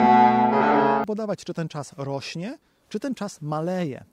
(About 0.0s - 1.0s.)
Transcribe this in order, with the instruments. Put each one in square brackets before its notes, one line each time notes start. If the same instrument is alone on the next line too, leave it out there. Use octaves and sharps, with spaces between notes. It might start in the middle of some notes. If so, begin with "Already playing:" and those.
Already playing: [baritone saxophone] B2 [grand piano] A3
[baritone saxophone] C#3
D3
C#3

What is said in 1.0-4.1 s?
podawać, czy ten czas rośnie, czy ten czas maleje.